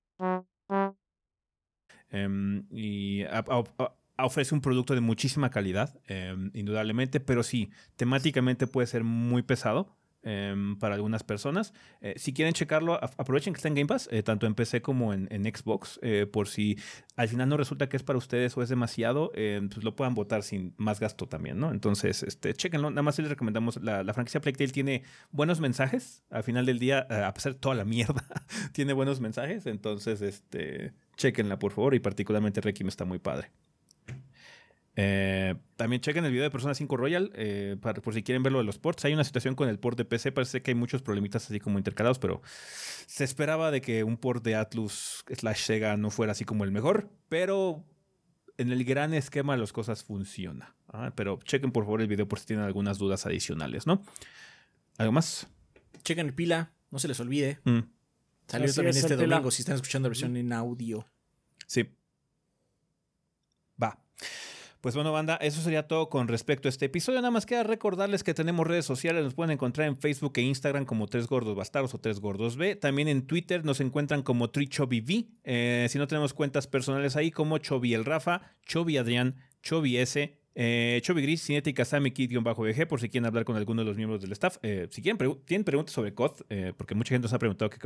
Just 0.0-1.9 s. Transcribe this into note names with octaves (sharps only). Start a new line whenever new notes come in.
F#3
G3